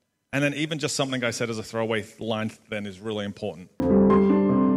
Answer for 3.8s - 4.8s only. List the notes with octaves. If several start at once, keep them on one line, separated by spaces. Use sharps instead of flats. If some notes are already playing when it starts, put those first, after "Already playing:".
Already playing: F2 D3 C4
G3
G3 C6
D4
C3